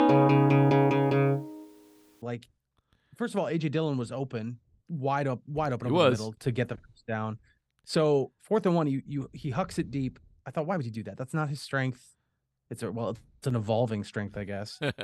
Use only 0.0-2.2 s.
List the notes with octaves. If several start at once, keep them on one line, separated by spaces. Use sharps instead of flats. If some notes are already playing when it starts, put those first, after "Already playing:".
Already playing: B3 C#4 D#4
C#3
C#3
C#3
C#3
C#3
C#3